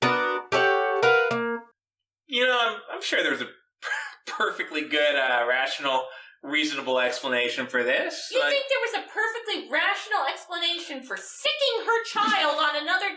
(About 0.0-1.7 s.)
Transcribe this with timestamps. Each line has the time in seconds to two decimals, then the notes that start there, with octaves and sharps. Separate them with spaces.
0.02 B3 D4 F#4 A#4
0.52 G4 A4 C#5 F#5
1.03 A#4 B4 F5 F#5
1.31 A#3